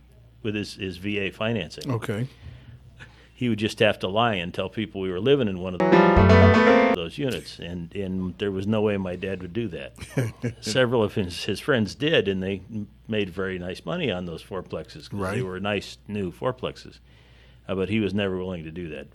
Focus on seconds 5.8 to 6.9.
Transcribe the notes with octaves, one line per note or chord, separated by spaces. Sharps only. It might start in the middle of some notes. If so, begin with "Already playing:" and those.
Already playing: E3 F#3
F3 G3
F#2 G3 A3
A3 B3
A3 B3
A3 B3
A#3 C4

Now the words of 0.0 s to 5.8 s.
with his, his VA financing. Okay. He would just have to lie and tell people we were living in one of